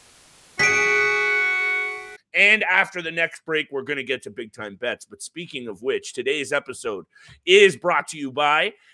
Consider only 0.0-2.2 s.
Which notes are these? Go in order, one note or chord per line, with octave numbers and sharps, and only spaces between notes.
F#4 G#4 B6 D7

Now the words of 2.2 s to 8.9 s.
And after the next break, we're going to get to big time bets. But speaking of which, today's episode is brought to you by